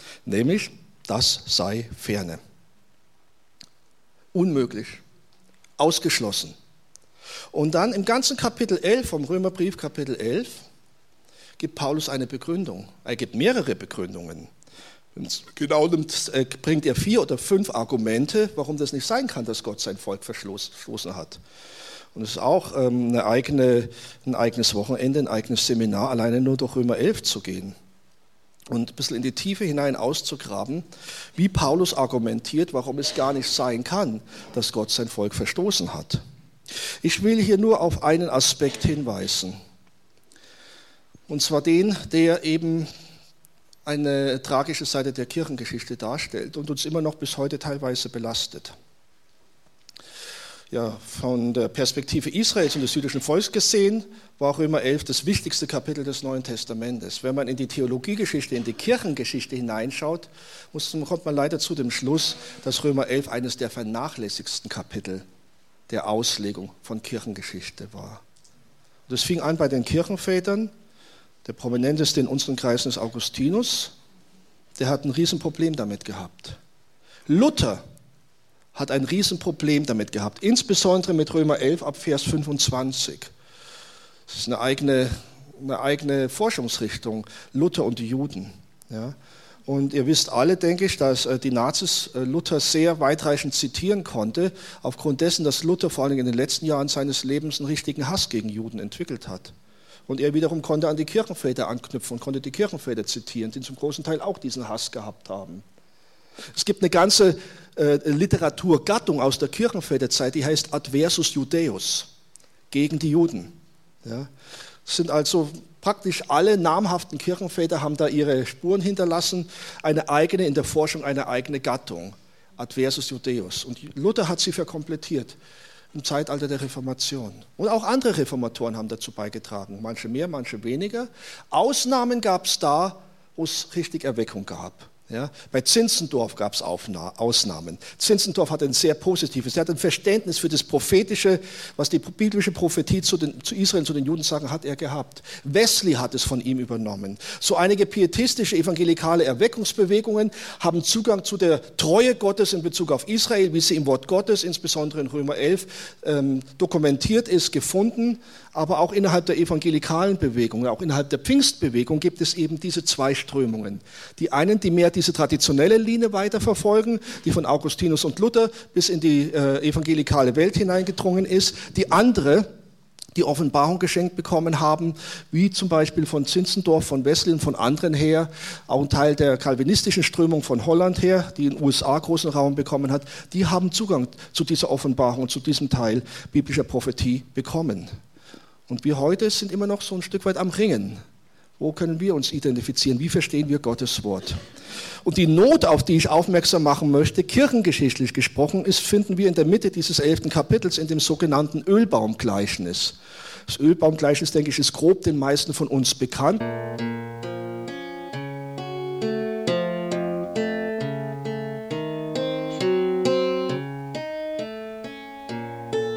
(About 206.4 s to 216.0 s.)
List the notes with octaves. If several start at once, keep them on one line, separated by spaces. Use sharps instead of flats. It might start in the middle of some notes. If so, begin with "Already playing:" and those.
Already playing: A#2 A3
A#2
F3
C#4
C#3
F#4
A3
F3
F2
A3
C#3
A3
D#3
C4
F#3
C4
C#3
D#4
A3
C#4
A#2
A4